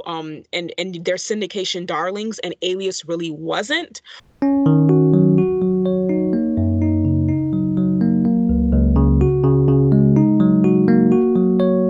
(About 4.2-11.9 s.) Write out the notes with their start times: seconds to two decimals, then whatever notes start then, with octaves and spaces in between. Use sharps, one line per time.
4.42 C#4
4.66 D#3
4.89 F#4
5.14 F#3
5.38 F#4
5.62 F#3
5.86 C#5
6.09 D#4
6.33 A#3
6.57 F#2
6.82 D#4
7.05 C#3
7.29 D#4
7.53 F#3
7.77 F#3
8.01 A#3
8.25 A#3
8.49 C#2
8.72 C#2
8.96 C#3
9.21 F#4
9.44 C#3
9.68 C#3
9.92 G#3
10.16 D#4
10.40 F#3
10.64 F#4
10.88 A#3
11.12 F#4
11.36 F#3
11.60 C#5